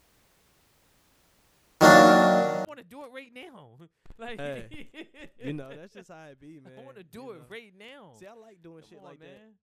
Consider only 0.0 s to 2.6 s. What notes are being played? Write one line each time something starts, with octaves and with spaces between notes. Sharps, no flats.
D#3 F#3 A#3 D4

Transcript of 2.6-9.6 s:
want to do it right now. like, You know, that's just how it be, man. I want to you do it know. right now. See, I like doing Come shit on, like that.